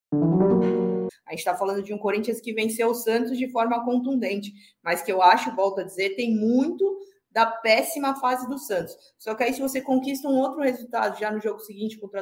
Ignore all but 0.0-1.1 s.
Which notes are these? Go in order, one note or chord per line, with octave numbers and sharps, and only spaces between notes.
D3
E3
F#3
G3
F#3 A#3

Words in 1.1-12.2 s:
a gente está falando de um Corinthians que venceu o Santos de forma contundente, mas que eu acho, volto a dizer, tem muito da péssima fase do Santos. Só que aí, se você conquista um outro resultado já no jogo seguinte contra o